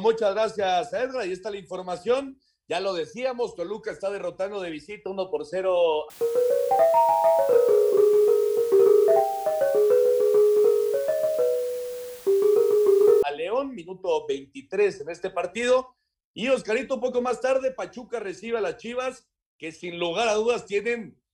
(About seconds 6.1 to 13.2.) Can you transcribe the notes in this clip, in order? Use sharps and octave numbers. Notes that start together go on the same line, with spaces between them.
A#4
B4
C#5
G5
E5
A#5
G#5
E5
C#5
B4
A#4
G#4
G4
G#4
G#4
A#4
A#4
G4
A#4
G#4
E5
G5
D#5
C#5
G#4
B4
B4
G#4
G#4
G#4
A#4
C#5
D#5
D#5
B4
G4
G#4
A#4
G#4
G4
G#4
A#4